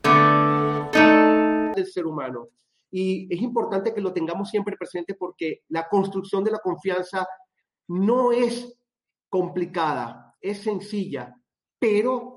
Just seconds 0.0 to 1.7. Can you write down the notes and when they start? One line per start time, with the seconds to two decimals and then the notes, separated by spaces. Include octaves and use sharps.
0.04 D3 A3 B3
0.93 A3 D#4 A4